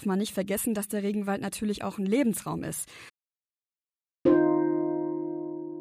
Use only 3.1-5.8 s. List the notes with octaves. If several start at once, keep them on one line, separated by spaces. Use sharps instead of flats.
D#4 F4 C5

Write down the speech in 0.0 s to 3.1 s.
man nicht vergessen, dass der Regenwald natürlich auch ein Lebensraum ist.